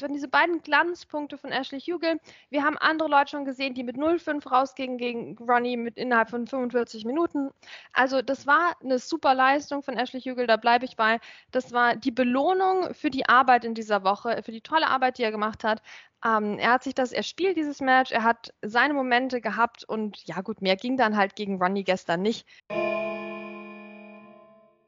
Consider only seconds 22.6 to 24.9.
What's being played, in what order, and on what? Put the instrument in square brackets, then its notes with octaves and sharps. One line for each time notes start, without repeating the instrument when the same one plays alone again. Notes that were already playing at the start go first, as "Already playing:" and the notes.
[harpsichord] G#3 A3 F4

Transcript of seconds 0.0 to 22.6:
wir hatten diese beiden Glanzpunkte von Ashley Hugel. Wir haben andere Leute schon gesehen, die mit 0,5 rausgingen gegen Ronnie mit innerhalb von 45 Minuten. Also das war eine super Leistung von Ashley Hügel, da bleibe ich bei. Das war die Belohnung für die Arbeit in dieser Woche, für die tolle Arbeit, die er gemacht hat. Ähm, er hat sich das, er spielt dieses Match, er hat seine Momente gehabt und ja gut, mehr ging dann halt gegen Ronnie gestern nicht.